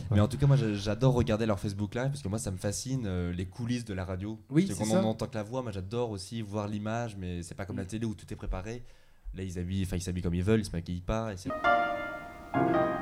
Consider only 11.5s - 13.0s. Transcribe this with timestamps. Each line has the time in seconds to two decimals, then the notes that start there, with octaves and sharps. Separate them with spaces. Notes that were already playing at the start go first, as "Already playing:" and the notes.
Already playing: D#5
11.64 D5 F5
12.54 C2 C3 F3 F5 G#5
12.74 D#5 G5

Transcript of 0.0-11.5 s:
Mais en tout cas, moi j'a- j'adore regarder leur Facebook Live parce que moi ça me fascine euh, les coulisses de la radio. Oui, c'est quand ça. on entend que la voix, moi j'adore aussi voir l'image, mais c'est pas comme la télé où tout est préparé. Là, ils habillent, enfin ils s'habillent comme ils veulent, ils se maquillent pas et c'est